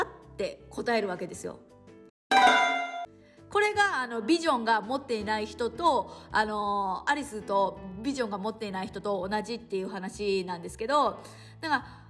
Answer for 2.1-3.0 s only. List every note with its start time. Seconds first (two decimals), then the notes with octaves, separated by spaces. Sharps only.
2.31 G5
2.37 B5
2.42 F#5
2.47 F5